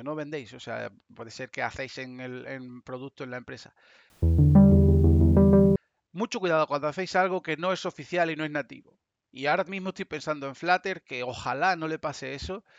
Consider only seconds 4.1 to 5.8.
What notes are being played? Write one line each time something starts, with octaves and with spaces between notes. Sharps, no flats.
E2
D3
G3
E2
E2
E2
E2
G3
G3